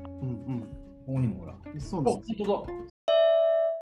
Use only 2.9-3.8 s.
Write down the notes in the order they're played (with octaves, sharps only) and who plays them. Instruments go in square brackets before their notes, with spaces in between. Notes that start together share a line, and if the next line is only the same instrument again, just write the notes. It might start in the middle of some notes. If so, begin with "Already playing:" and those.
[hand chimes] D5 E5